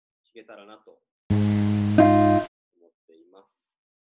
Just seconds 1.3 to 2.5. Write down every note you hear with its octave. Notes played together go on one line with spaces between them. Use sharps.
G#2
D#4 F4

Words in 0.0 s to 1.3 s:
聞けたらなと